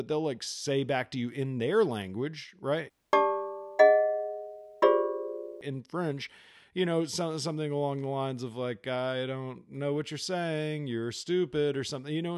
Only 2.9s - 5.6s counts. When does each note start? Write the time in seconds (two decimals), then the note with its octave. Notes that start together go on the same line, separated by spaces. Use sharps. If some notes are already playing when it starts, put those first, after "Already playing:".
3.13 G4 D5 A5 D6
3.79 G#4 D#5 F#5
4.82 F4 G4 G#4 C5 D5